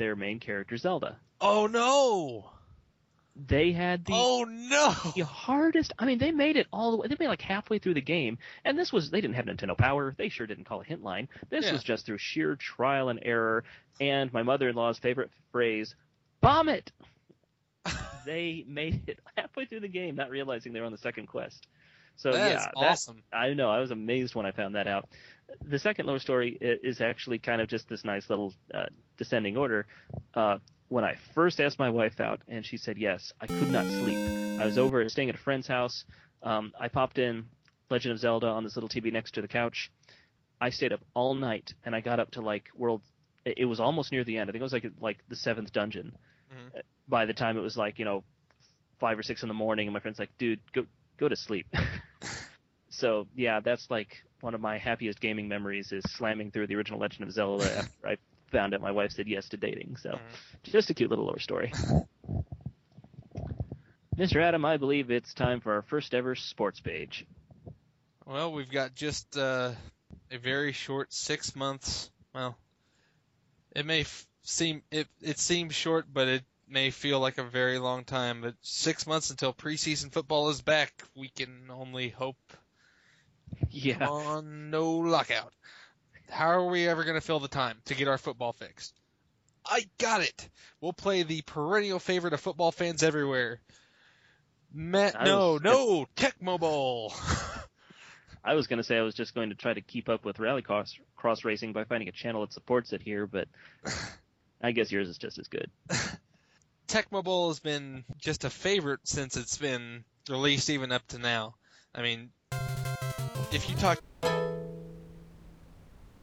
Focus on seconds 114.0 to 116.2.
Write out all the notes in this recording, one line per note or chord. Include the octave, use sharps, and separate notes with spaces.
E3 G#4 A4 G#5